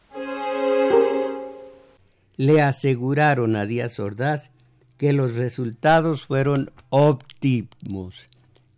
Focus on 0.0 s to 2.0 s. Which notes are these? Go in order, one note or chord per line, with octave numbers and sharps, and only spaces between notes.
C#4 G#4 C5
G4 A#4